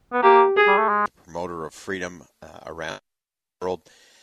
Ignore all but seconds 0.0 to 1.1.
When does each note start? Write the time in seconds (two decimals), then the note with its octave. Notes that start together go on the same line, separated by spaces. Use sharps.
0.13 B3
0.23 A#3 G4
0.57 G#4
0.68 G3
0.78 A3
0.89 G#3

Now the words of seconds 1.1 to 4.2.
a promoter of freedom uh, around the world.